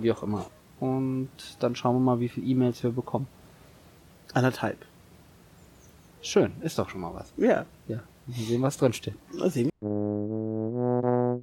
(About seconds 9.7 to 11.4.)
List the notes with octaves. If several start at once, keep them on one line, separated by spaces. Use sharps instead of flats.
G#2
A2
B2
B2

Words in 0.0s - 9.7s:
wie auch immer. Und dann schauen wir mal, wie viele E-Mails wir bekommen. Anderthalb. Schön, ist doch schon mal was. Ja, Ja, mal sehen, was drinsteht. mal sehen,